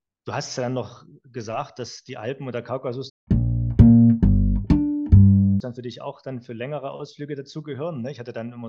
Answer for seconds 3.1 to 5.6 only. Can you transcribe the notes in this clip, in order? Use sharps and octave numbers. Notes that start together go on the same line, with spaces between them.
A#1
A#2
G1
D4
G2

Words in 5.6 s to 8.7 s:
dann für dich auch dann für längere Ausflüge dazugehören. Ne? Ich hatte dann immer